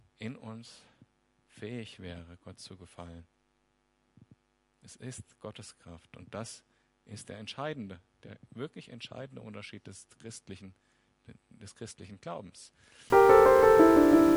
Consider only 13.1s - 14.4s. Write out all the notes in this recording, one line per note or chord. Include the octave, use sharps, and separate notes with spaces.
G4 A#4
A4 C5
A4 C5
A4 C5
E4
D4
E4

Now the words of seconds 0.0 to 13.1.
in uns fähig wäre, Gott zu gefallen. Es ist Gottes Kraft und das ist der entscheidende, der wirklich entscheidende Unterschied des christlichen, des christlichen Glaubens.